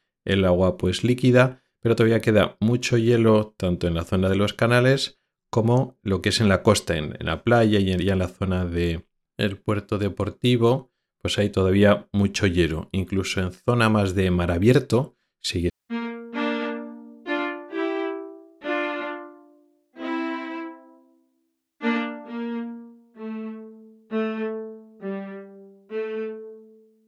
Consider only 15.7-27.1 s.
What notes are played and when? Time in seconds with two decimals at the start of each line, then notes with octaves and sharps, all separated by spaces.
15.90 A#3
16.35 A#3 D4
17.26 D4 F4
17.72 E4 G4
18.63 D4 F4
20.00 C4 E4
21.82 A#3 D4
22.27 A#3
23.19 A3
24.10 A3
25.01 G3
25.91 A3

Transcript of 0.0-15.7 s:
el agua pues líquida, pero todavía queda mucho hielo tanto en la zona de los canales como lo que es en la costa, en, la playa y en la zona del puerto deportivo, pues hay todavía mucho hielo. Incluso en zona más de mar abierto sigue,